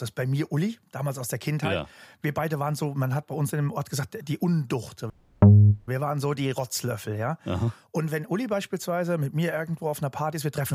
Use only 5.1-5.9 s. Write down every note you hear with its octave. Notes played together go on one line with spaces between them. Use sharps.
G#2